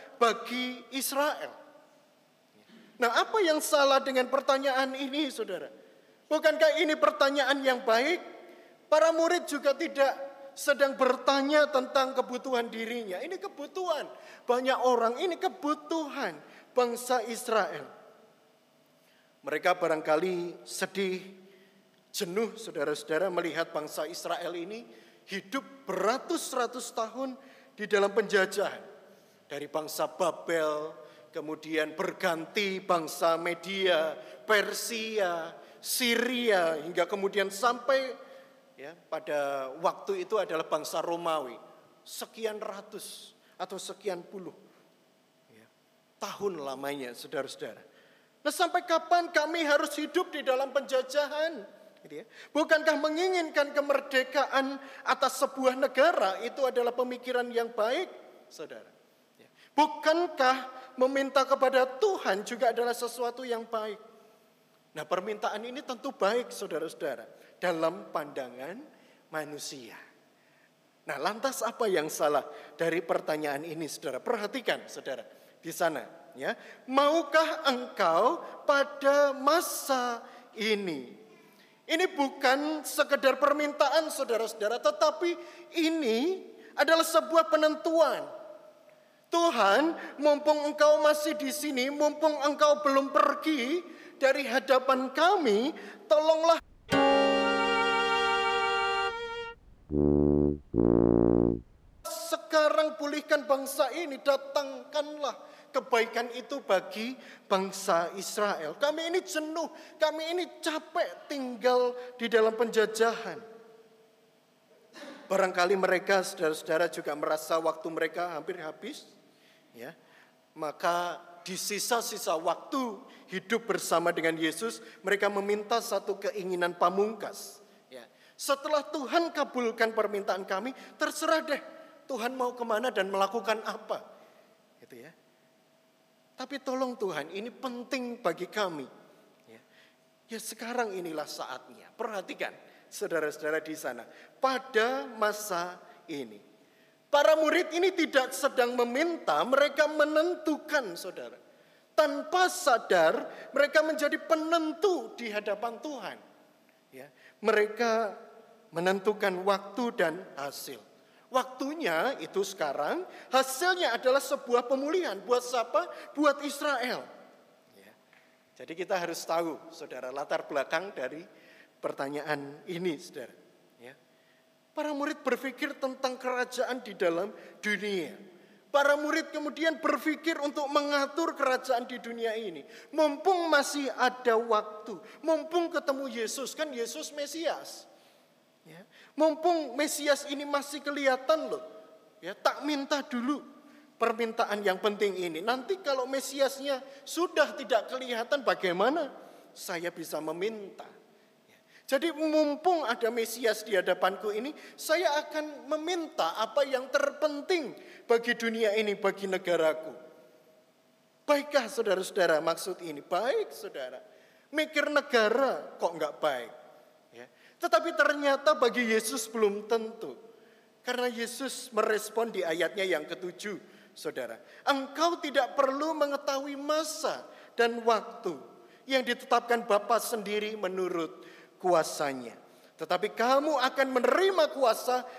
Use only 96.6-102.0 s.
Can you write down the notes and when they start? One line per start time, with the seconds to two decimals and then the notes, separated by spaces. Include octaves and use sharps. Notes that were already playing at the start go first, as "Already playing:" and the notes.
96.92 G#3 C#4 G4 A#4 F#5 F6
99.92 D2
100.74 A#1